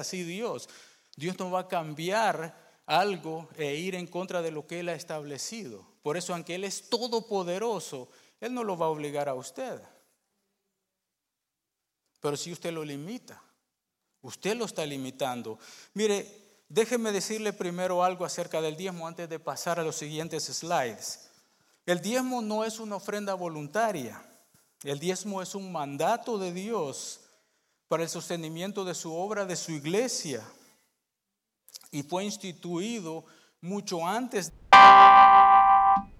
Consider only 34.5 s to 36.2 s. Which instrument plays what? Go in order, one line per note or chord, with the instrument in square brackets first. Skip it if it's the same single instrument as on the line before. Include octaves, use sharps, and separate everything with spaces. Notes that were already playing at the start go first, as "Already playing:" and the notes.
[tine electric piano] G5 B5 C6 D6 G6